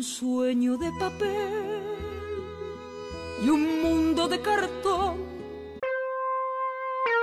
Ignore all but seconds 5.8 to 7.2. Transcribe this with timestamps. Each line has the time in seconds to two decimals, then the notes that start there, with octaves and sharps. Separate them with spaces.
5.83 C5
7.06 A#4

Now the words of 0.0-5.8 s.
sueño de papel y un mundo de cartón,